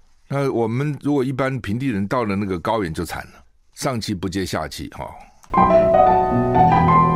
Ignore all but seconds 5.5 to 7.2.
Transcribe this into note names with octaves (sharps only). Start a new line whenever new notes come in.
C6
B1 G5 B5
E5
B1 E5
D#5 F#5
F#3 F#5 A5
B2
E1 F#5 A5
G5 B5
E1
A5 C6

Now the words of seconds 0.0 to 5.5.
那我们如果一般平地人到了那个高原就惨了，上气不接下气哈，